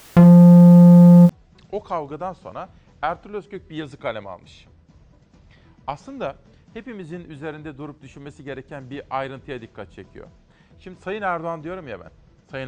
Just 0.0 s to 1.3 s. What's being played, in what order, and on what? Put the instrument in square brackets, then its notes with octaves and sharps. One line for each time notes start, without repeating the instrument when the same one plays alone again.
[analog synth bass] F3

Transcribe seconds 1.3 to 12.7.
o kavgadan sonra Ertuğrul Özkök bir yazı kaleme almış. Aslında hepimizin üzerinde durup düşünmesi gereken bir ayrıntıya dikkat çekiyor. Şimdi Sayın Erdoğan diyorum ya ben. Sayın